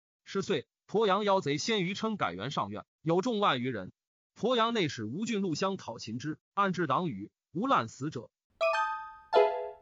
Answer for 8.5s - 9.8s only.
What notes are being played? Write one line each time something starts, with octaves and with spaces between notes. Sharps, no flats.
E5 D6 D#7
A5 D#6 G6
G#4 B4 E5 F5 A5